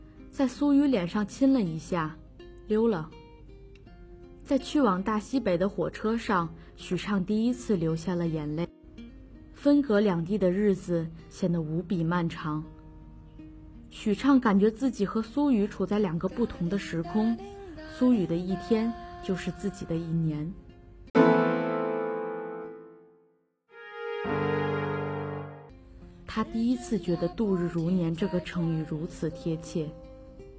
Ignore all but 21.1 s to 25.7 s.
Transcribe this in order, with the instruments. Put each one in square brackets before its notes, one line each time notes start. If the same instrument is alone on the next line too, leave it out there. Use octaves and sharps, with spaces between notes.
[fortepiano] E3 F3 A3 B3 C4 A4
[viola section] G#4 A#4
[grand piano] G1 D3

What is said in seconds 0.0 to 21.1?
在苏雨脸上亲了一下，溜了。在去往大西北的火车上，许畅第一次流下了眼泪。分隔两地的日子显得无比漫长。许畅感觉自己和苏雨处在两个不同的时空，苏雨的一天。就是自己的一年，